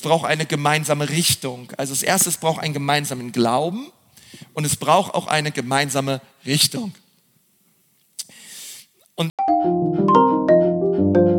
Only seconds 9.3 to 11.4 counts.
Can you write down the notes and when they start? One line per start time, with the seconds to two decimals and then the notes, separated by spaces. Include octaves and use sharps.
9.39 G5
9.48 D#4 F5
9.64 F3
9.82 D#3
9.98 G3
10.08 C6
10.14 C4 A#4 A#5
10.31 D#4
10.48 F3 D#5
10.65 F3
10.81 G4
10.98 G2
11.14 F3 C5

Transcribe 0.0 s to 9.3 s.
braucht eine gemeinsame Richtung. Also das erste, es braucht einen gemeinsamen Glauben und es braucht auch eine gemeinsame Richtung. Und